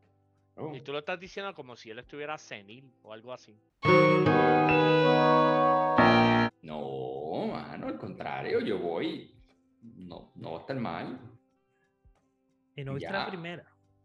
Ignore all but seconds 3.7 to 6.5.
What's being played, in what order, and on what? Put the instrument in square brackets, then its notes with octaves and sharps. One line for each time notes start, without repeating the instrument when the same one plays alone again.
[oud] D#3 F#3 [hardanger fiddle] C#6
[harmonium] D#2 B3 G#5 [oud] D#3 [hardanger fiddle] B4
[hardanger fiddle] B4 [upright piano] E7
[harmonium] B3 D#4 C#5
[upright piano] A#1 [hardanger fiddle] A#4 G5